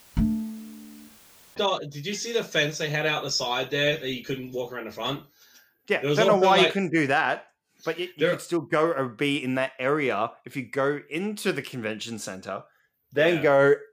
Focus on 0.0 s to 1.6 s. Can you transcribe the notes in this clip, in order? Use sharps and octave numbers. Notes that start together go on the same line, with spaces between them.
A3 D4